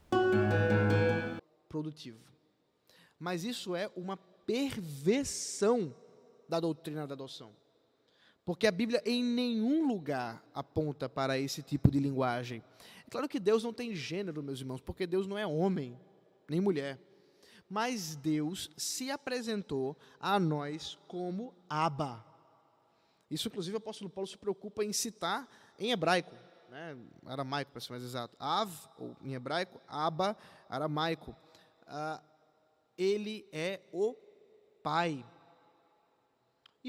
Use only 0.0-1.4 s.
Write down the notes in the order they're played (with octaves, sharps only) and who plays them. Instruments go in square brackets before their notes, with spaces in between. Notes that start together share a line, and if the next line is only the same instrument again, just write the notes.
[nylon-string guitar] F#4
G#2
E3
G#2
E3
B3